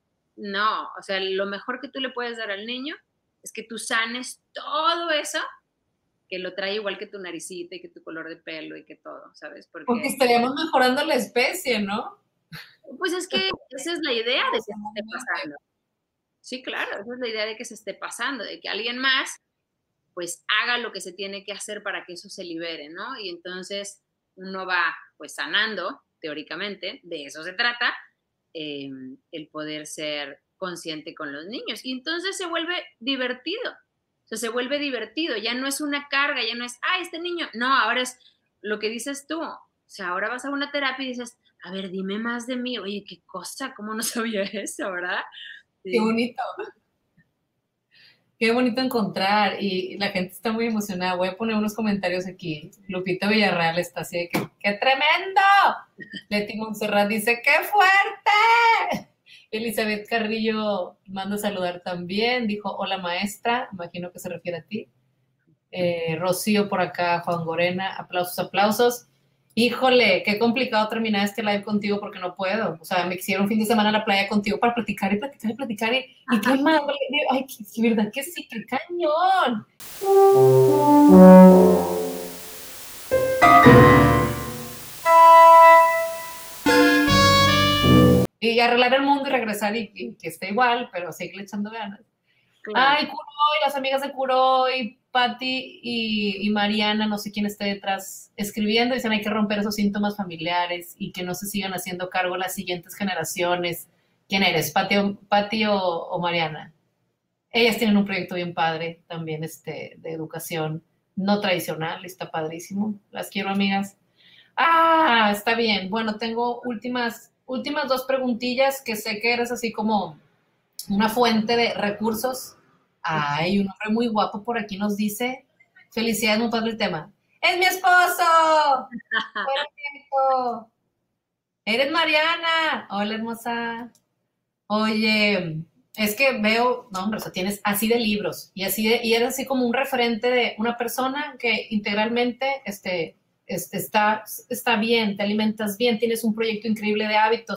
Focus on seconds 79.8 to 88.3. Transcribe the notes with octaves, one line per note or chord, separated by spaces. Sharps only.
G4
C3
D4
F#3
F2
C5
F5 D6 D#6 B6
D2 A#2 B4 A#6
E5 B5
D4 F4 B4 G#6
G#1 G2 D3 C#5
D5
B1 F2 C3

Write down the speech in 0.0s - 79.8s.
no, o sea, lo mejor que tú le puedes dar al niño es que tú sanes todo eso que lo trae igual que tu naricita y que tu color de pelo y que todo, ¿sabes? Porque, Porque estaríamos mejorando la especie, ¿no? Pues es que esa es la idea de que se esté pasando. Sí, claro, esa es la idea de que se esté pasando, de que alguien más pues haga lo que se tiene que hacer para que eso se libere, ¿no? Y entonces uno va pues sanando teóricamente, de eso se trata, em, el poder ser consciente con los niños. Y entonces se vuelve divertido, o sea, se vuelve divertido, ya no es una carga, ya no es, ah, este niño, no, ahora es lo que dices tú, o sea, ahora vas a una terapia y dices, a ver, dime más de mí, oye, qué cosa, ¿cómo no sabía eso, verdad? Qué bonito. Qué bonito encontrar y la gente está muy emocionada. Voy a poner unos comentarios aquí. Lupita Villarreal está así de que, ¡qué tremendo! Leti Montserrat dice, ¡qué fuerte! Elizabeth Carrillo manda a saludar también. Dijo, hola maestra, imagino que se refiere a ti. Eh, Rocío por acá, Juan Gorena, aplausos, aplausos híjole, qué complicado terminar este live contigo porque no puedo. O sea, me quisieron un fin de semana a la playa contigo para platicar y platicar y platicar. Y, y qué madre, ay, qué, verdad que sí, qué cañón.